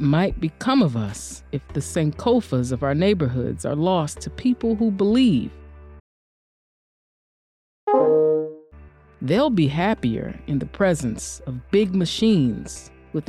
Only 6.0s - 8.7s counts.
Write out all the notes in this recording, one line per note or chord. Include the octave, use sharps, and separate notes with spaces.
G#4
C4
D#3